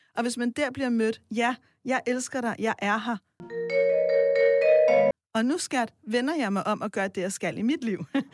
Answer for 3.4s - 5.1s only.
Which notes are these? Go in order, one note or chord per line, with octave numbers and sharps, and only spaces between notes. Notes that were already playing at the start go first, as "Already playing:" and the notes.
Already playing: F3 A#3 F4
A#4
A#4 C#5
B4 D#5
A#4 C#5
A#4 C#5
B4 D#5
D#3 G#3 B3 C#5 F5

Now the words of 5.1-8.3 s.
og nu, skat, vender jeg mig om at gøre det, jeg skal i mit liv.